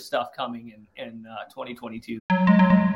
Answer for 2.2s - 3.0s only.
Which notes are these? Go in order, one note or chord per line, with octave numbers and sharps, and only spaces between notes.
F#3
G#3
F#3
G#3